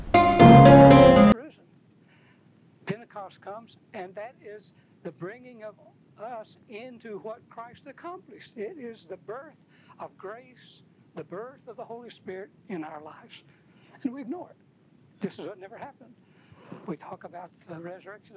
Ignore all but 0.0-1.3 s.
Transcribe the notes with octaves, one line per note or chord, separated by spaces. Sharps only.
F4
C#2 C#3 F3 A#3 F4
C#4
C4
G#3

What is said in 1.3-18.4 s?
risen. Pentecost comes, and that is the bringing of us into what Christ accomplished. It is the birth of grace, the birth of the Holy Spirit in our lives. And we ignore it. This is what never happened. We talk about the resurrection